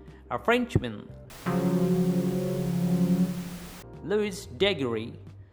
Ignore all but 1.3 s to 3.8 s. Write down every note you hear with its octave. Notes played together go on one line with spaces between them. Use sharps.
C#3 F3 F#3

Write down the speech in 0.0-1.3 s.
a Frenchman,